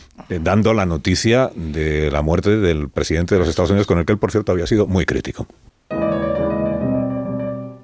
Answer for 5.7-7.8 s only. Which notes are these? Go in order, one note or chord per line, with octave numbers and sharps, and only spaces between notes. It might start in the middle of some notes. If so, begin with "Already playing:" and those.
D#2 C#3 E3 G#3 B3 D#5
D5
C#5
D5
D#2 C#3 E3 G#3 B3 D5
D#5
D5
B2 G3 C4 D#5
D5
D5
B2 G3 C4 D5
D5